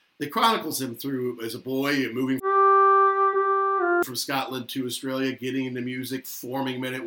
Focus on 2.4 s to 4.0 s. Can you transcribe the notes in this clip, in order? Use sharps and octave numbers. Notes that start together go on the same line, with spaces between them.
G4
G4
F4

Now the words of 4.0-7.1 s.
from Scotland to Australia, getting into music, forming Men at